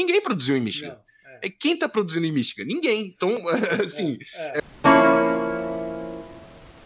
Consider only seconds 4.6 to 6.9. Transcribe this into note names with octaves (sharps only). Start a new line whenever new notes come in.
F3 A#3 C#4 E4 C#5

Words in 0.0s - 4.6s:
Ninguém produziu em Michigan. Não, é. é. Quem tá produzindo em Michigan? Ninguém. Então, assim, é, é.